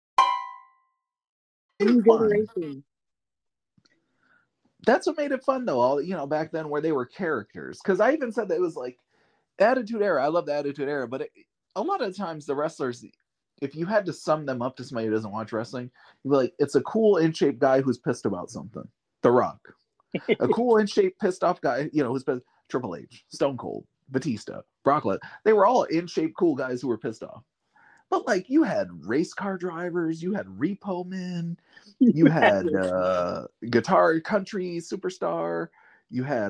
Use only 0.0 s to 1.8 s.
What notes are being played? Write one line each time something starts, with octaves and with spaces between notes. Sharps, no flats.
G5 B5 C6